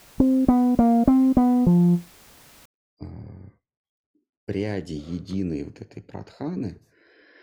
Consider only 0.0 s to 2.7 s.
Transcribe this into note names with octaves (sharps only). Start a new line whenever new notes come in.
C4
B3
A#3
C4
B3
F3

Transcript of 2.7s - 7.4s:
э, пряди единой вот этой прадханы.